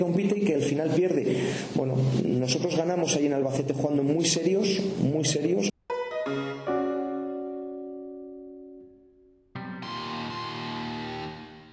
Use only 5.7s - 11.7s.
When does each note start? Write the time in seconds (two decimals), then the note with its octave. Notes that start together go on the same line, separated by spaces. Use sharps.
5.90 B4
6.11 D#5
6.26 C#3
6.67 C#4 F#4 D5
9.55 B1 C3 G3
9.83 D#2 A#2 C6
10.30 D#2 C6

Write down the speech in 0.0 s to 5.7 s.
compite y que al final pierde. Bueno, nosotros ganamos ahí en Albacete jugando muy serios, muy serios,